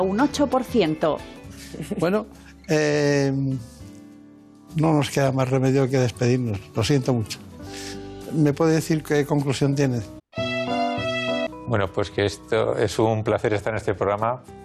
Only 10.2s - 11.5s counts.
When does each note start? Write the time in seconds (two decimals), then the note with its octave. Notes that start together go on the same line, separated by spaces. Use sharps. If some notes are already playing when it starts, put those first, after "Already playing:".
10.38 B2 E5
10.67 B3 D4 F5
10.98 B2 E5
11.28 B3 D4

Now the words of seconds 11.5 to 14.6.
Bueno, pues que esto es un placer estar en este programa,